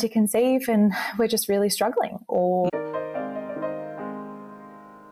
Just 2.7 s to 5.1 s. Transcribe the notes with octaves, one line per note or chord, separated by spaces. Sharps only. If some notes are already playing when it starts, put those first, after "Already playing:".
D#3 A#4 D5
C5 D#5
G#3 C4 D5 F5
D#5
D5
D#3
C5 D#5
G#3 C4